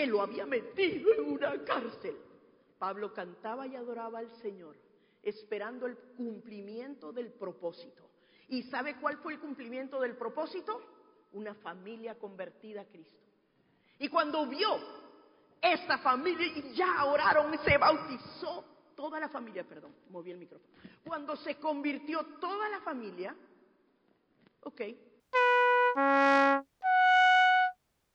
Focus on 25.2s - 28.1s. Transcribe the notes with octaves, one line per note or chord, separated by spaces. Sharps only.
B4
C#4
F#5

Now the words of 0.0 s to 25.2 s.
lo había metido en una cárcel. Pablo cantaba y adoraba al Señor, esperando el cumplimiento del propósito. ¿Y sabe cuál fue el cumplimiento del propósito? Una familia convertida a Cristo. Y cuando vio esta familia y ya oraron, se bautizó, toda la familia, perdón, moví el micrófono, cuando se convirtió toda la familia, ok,